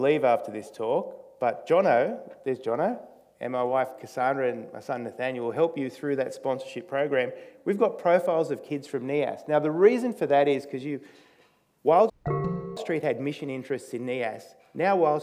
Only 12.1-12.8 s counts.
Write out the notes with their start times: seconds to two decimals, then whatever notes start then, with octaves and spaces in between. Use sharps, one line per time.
12.26 D3 G4 A#4 F5
12.44 F3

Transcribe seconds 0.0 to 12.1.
leave after this talk, but Jono, there's Jono, and my wife Cassandra and my son Nathaniel will help you through that sponsorship program. We've got profiles of kids from Nias. Now, the reason for that is because you, Wild